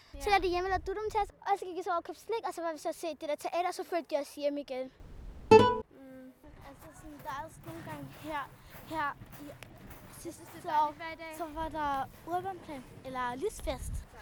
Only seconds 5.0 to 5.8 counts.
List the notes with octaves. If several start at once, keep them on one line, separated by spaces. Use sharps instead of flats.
A4
B4